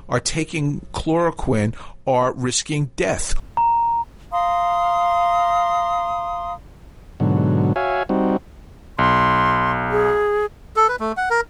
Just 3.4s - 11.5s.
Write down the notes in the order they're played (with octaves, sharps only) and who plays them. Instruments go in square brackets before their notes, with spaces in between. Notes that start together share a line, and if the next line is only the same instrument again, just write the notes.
[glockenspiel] A#5
[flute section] F5 A#5 C6 D#6
[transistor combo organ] G#2 B2 D3 F#3
F#4 C#5 E5 F5 G#5
G3 C4 D#4 F#4
[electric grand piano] B1 [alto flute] C6
[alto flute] G#4
[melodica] A4
B4
A3
F#5
A#4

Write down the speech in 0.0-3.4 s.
are taking chloroquine are risking death?